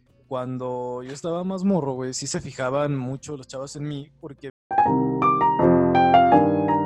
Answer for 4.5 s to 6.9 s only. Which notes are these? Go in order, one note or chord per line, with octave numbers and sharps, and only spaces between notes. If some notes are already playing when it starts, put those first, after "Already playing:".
G5
G#5
C2 C3 D#3 A#5
D6
A#5
F2 C3 F3
G5
F5
G2 D#3 G#5
A#5